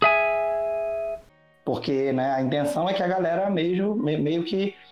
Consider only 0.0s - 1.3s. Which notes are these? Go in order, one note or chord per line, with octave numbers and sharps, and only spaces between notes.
G#4 E5 G#5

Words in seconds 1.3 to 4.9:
Porque né, a intenção é que a galera meio, me- meio que